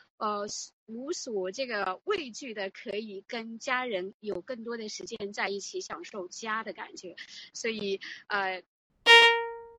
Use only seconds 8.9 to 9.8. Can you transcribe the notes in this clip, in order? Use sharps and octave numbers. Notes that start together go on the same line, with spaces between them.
A#4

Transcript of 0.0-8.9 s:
呃，无所这个畏惧的，可以跟家人有更多的时间在一起，享受家的感觉。所以呃，